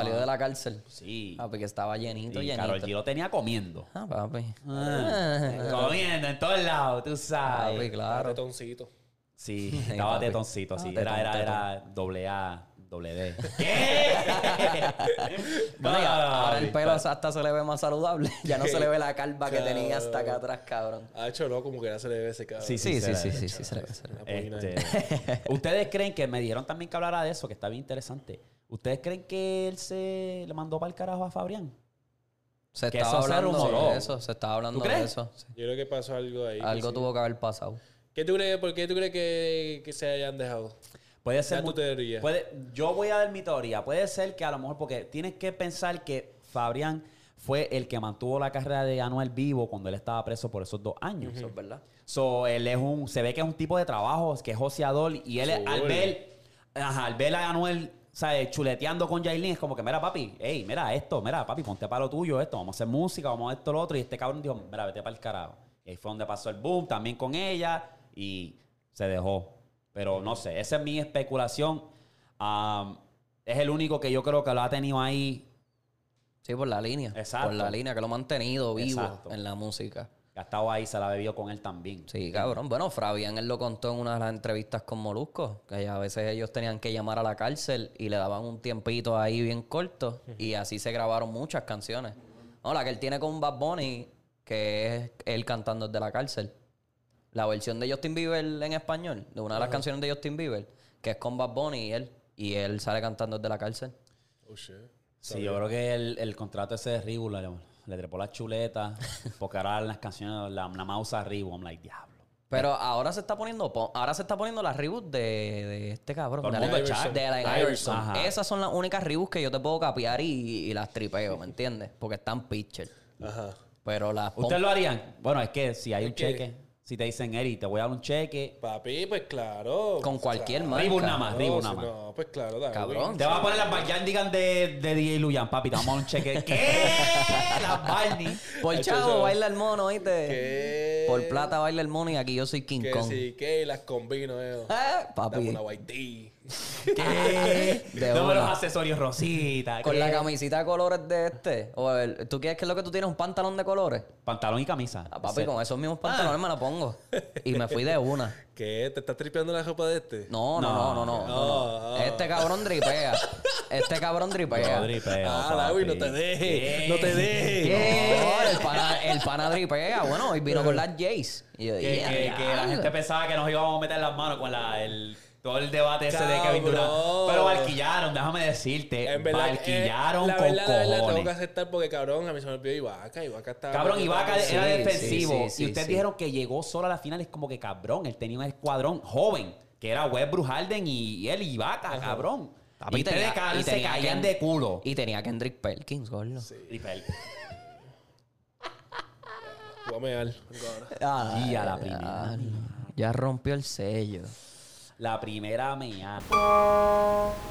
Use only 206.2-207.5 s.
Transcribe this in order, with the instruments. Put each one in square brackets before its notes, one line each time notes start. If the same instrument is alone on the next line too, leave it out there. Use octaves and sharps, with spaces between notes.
[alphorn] G#3 [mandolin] C#6 D6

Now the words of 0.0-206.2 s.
salió de la cárcel. Sí. Papi, que estaba llenito, Y llenito. Karol G lo tenía comiendo. Ah, papi. Ah, comiendo en todos lados, tú sabes. Papi, claro. Ratoncito. Sí, estaba tetoncito, sí. Ah, Era, tetón, era, tetón. era doble A, doble D. ¿Qué? Bueno, ahora el pelo hasta se le ve más saludable. ya no se le ve la calva que tenía hasta acá atrás, cabrón. Ha hecho no, como que ya se le ve ese cabrón. Sí, Sí, sí, sí, sí, sí, se le ve. Este, ¿Ustedes creen que me dijeron también que hablara de eso, que está bien interesante? ¿Ustedes creen que él se le mandó para el carajo a Fabrián? Se Que estaba eso hablando de eso, se estaba hablando ¿Tú de eso. sí. Yo creo que pasó algo ahí. Algo tuvo que haber pasado. ¿Qué tú crees, ¿Por qué tú crees que, que se hayan dejado? Puede ser tu teoría. puede- yo voy a dar mi teoría. Puede ser que a lo mejor, porque tienes que pensar que Fabrián fue el que mantuvo la carrera de Anuel vivo cuando él estaba preso por esos dos años. Eso es verdad. So, él es un, se ve que es un tipo de trabajo, que es joseador, y él al ver, ajá, al ver a Anuel, ¿sabes? chuleteando con Yailin, es como que, mira, papi, hey, mira esto, mira, papi, ponte para lo tuyo, esto, vamos a hacer música, vamos a esto, lo otro, y este cabrón dijo, mira, vete para el carajo. Y ahí fue donde pasó el boom, también con ella, y se dejó. Pero no sé, esa es mi especulación. Am, es el único que yo creo que lo ha tenido ahí, Sí, por la línea. Exacto. Por la línea que lo ha mantenido vivo Exacto. en la música. ha estado ahí, se la ha bebido con él también. Sí, cabrón. Bueno, Fabián él lo contó en una de las entrevistas con Molusco, que a veces ellos tenían que llamar a la cárcel y le daban un tiempito ahí bien corto y así se grabaron muchas canciones. No, la que él tiene con Bad Bunny, que es él cantando desde la cárcel. La versión de Justin Bieber en español, de una de las canciones de Justin Bieber, que es con Bad Bunny y él, y él sale cantando desde la cárcel. Oh, shit. Sí, yo creo que el, el contrato ese de Reebok le, le trepó la chuleta. porque ahora las canciones, la, la mouse usa Reebok. I'm like, diablo. Pero ahora se está poniendo, po- ahora se está poniendo la reboot de, de este cabrón. De Allen- Chuck. de Allen Iverson. Iverson. Ajá. Esas son las únicas reboots que yo te puedo capear y, y las tripeo, ¿me entiendes? Porque están pitcher. Ajá. Pero las ¿Ustedes lo harían? Bueno, es que si hay un que- cheque, Si te dicen, Eri, te voy a dar un cheque, Papi, pues claro. Con cualquier Claro, marca. Reebok nada más, Reebok nada si más. No, pues claro, Darwin. Cabrón. Te va a poner las Barney de, de DJ Luyan, papi. Te vamos a dar un cheque. ¿Qué? Las Barney. Por chavo baila el mono, ¿oíste? ¿Qué? Por plata baila el mono y aquí yo soy King Que Kong. sí, que las combino, eh. Dame papi. una white tee. ¿Qué? De no los accesorios rosita. Con ¿qué? la camisita de colores de este. O el- ¿Tú quieres que es lo que tú tienes? ¿Un pantalón de colores? Pantalón y camisa. Ah, papi, Sí. con esos mismos pantalones me lo pongo. Y me fui de una. ¿Qué? ¿Te estás tripeando la ropa de este? No, no, no, no, no. no, no. No. Este cabrón dripea. Este cabrón dripea. Yo dripeo, Ah, no te dejes. ¿Qué? No te dejes. No, el pana, el pana dripea. Bueno, hoy vino con las Jays. Y yo, Que, "Yeah, que- que la diablo". gente pensaba que nos íbamos a meter las manos con la, el, todo el debate ese de Kevin Durant. Pero barquillaron, déjame decirte. En verdad, barquillaron eh, la con verdad, la verdad, tengo que cojones. aceptar porque, cabrón, a mí se me olvidó Ibaka. Ibaka estaba... Cabrón, Ibaka Sí, era sí, defensivo. sí, sí, y ustedes sí. dijeron que llegó solo a la final. Es como que cabrón. Él tenía un escuadrón joven. Que era Westbrook, Harden y, y él y Ibaka, cabrón. Papi, y tenía- y se tenía caían Ken- de culo. Y tenía Kendrick Perkins, gordo. Y Fel- Voy a mear ahora. Y a la primera. Ya rompió el sello. La primera mea.